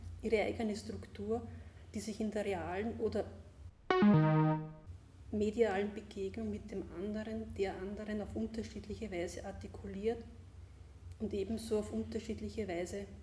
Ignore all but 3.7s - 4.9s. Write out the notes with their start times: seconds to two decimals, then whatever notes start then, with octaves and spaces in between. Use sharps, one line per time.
3.90 F#4
4.02 G#3
4.13 D#3